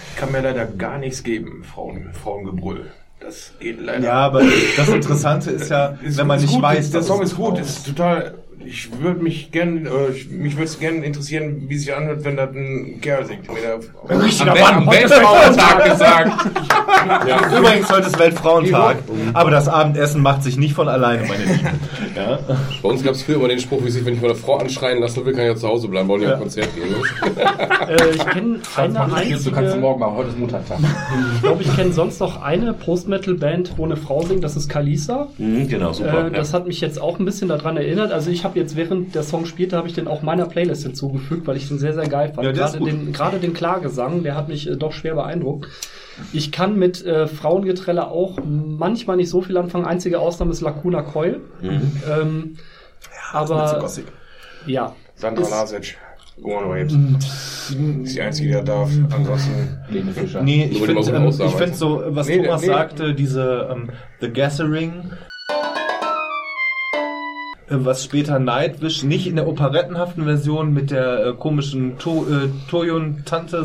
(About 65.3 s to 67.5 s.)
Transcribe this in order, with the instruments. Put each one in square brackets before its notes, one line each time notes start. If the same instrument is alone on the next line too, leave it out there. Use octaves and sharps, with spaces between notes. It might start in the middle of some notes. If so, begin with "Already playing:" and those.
Already playing: [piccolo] F#6
[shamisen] C4 D4
D4 E4
[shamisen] D#4 F4 [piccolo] G#6
[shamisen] E4 F#4
[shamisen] D#4 F4 [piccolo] E6
[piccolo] D#6
D6
C#6
C6
C6
[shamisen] D4 E4 [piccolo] B5
[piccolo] B5